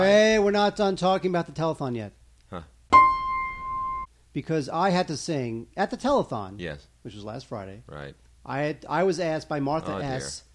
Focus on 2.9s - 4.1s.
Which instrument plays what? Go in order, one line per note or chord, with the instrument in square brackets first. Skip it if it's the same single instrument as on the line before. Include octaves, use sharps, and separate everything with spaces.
[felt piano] C6